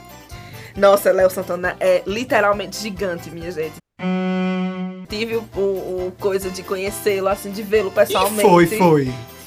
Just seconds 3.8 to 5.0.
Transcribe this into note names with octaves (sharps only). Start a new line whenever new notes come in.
F#3